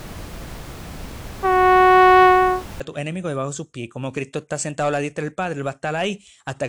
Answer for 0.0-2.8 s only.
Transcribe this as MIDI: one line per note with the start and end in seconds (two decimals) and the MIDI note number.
1.44 2.59 66